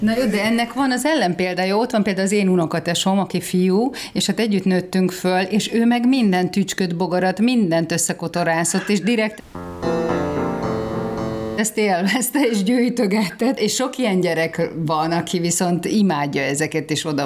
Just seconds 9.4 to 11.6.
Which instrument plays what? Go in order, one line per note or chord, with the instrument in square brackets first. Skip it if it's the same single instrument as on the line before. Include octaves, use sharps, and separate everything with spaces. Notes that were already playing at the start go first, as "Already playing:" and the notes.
[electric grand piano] F2
[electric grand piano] C3 F3 A#3 F4 [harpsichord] E3
[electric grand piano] F2 [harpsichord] D3
[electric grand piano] C3 F3 A#3 F4
[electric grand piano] F2 [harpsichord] A2
[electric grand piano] C3 F3 A#3 F4
[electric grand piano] F2 [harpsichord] A2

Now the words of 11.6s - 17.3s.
ezt élvezte, és gyűjtögette, és sok ilyen gyerek van, aki viszont imádja ezeket, és oda